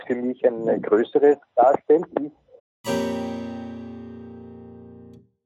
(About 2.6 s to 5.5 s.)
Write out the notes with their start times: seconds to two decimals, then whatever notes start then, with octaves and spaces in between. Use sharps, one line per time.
2.85 F2 A#2 G4 C#5 A#5 B5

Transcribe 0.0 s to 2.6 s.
für mich ein größeres darstellt, ist,